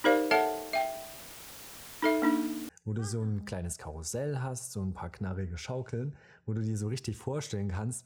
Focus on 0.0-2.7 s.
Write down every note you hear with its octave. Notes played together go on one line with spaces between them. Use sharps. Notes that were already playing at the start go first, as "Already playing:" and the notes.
D#4 G4 A#4 C5 D5 F5
A4 C#5 E5 F#5 A5
E5 G5
D#4 A4 E5
A#3 D4 D#4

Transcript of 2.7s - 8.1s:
wo du so ein ah. kleines Karussell hast, so ein paar knarrige Schaukeln, wo du dir so richtig vorstellen kannst,